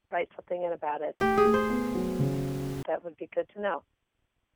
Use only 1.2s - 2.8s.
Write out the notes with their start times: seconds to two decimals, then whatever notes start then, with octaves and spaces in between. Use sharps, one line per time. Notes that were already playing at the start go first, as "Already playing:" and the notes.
1.21 A3 G4
1.38 G#4
1.45 A3
1.54 C5
1.70 B3
1.95 F#3
2.19 C#3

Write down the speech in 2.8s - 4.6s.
That would be good to know.